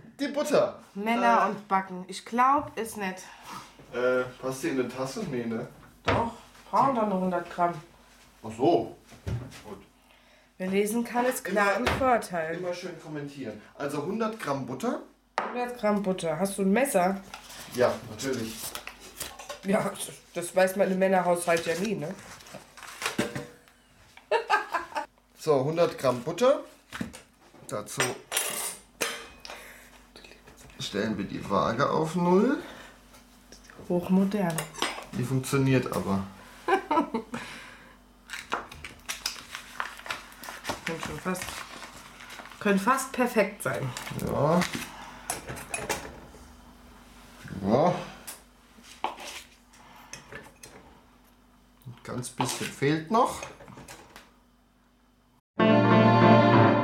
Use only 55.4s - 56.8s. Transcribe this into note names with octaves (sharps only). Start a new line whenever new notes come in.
A#2 F3 G3 A3 D4 F4
A#3
F3 A3
F3 A3
A2 C3